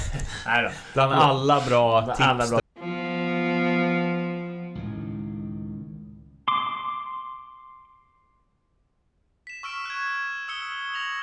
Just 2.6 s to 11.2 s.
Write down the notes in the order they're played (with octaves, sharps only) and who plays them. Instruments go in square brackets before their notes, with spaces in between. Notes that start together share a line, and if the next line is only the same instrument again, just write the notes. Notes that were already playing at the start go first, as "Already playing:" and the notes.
[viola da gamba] F3 B3
[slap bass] C#2 A2 D#3
[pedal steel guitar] C6 D6
[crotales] B6 E7
C#6 E6 F6 D7
F#6 G#6
D#6 E6 C#7 G7
E6 A#6 F7 F#7